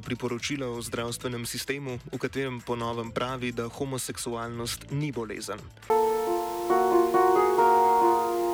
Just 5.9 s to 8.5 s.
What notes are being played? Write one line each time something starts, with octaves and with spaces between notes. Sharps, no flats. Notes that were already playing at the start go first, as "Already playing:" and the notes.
Already playing: A#3 A4
F4
A#3 F#4
F4
A#3 F#4
G#4
A#3 A#4
F4